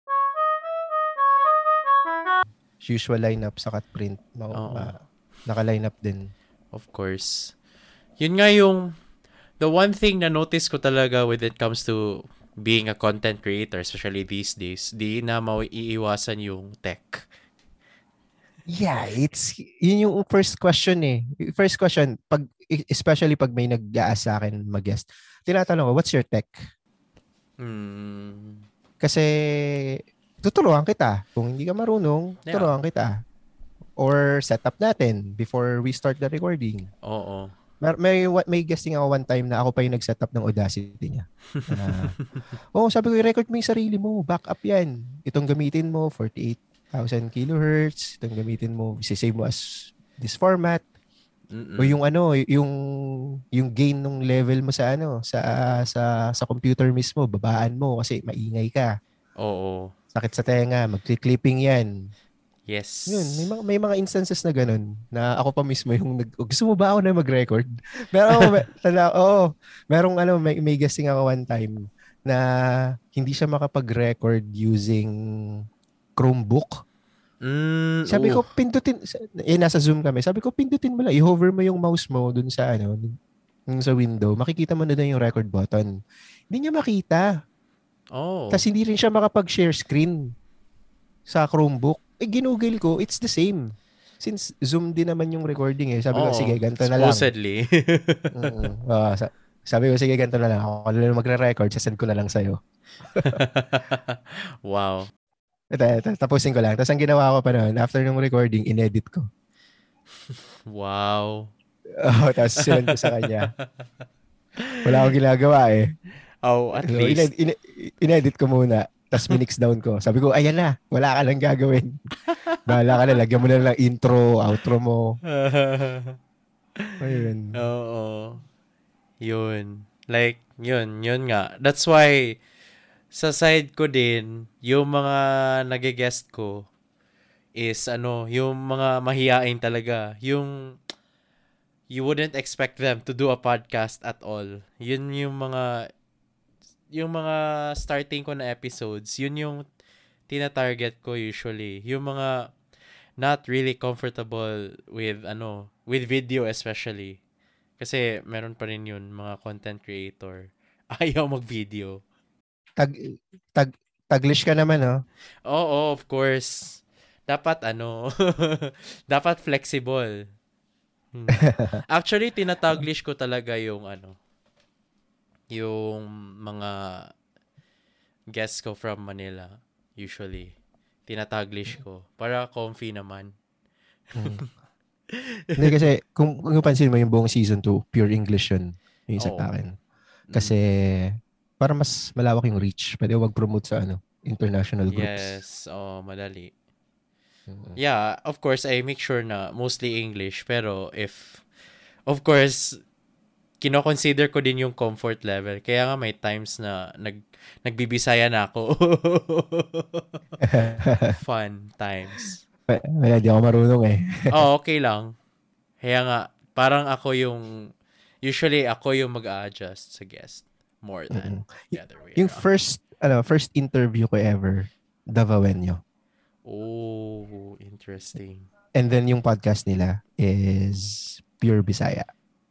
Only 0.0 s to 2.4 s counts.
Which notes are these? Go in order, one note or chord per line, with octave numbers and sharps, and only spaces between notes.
C#5
D#5
E5
D#5
C#5
C#5
D#5
D#5
C#5
E4
F#4